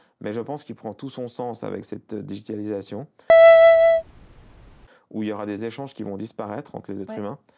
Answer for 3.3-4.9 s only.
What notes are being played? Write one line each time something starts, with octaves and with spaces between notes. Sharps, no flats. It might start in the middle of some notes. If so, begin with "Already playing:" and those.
Already playing: E5